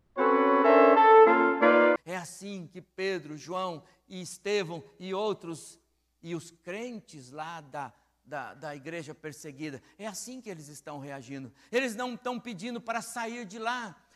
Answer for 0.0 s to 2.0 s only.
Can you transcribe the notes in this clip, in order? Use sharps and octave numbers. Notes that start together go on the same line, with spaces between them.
C4 C#4 F#4 A4 B4 C#5
C#4 D4 A4 A#4 C5 E5
A4
A#3 C#4 F4 A4
A#3 D#4 F4 B4 D5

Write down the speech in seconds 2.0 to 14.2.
É assim que Pedro, João e Estevão e outros, e os crentes lá da, da, da igreja perseguida, é assim que eles estão reagindo. Eles não estão pedindo para sair de lá.